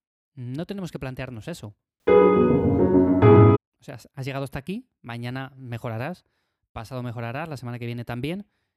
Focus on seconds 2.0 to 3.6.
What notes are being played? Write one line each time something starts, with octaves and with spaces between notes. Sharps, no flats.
F#3 G#4 B4
F#3
E2
F#1
C#3
F#3
F#2
F#2
B2 E4 G#4
B2